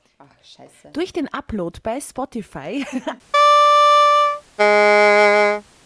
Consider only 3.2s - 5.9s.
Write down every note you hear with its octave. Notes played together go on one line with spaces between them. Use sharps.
D5
G#3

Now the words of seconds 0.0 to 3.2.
Ach, scheiße. Durch den Upload bei Spotify